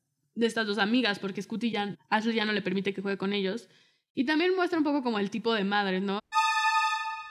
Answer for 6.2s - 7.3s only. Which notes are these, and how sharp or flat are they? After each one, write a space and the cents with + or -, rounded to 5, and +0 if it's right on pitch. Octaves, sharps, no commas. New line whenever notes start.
A5 +0 D#6 +0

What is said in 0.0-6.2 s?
de estas dos amigas, porque Scooty ya, Ashley ya no le permite que juegue con ellos. Y también muestra un poco como el tipo de madre, ¿no?